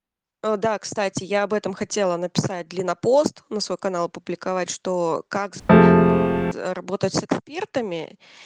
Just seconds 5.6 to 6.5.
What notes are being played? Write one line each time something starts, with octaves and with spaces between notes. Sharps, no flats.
F2 C3 F3 G#3 A3